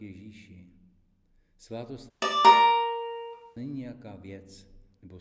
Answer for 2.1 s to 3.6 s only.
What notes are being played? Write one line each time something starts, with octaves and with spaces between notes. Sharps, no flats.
D5
A#4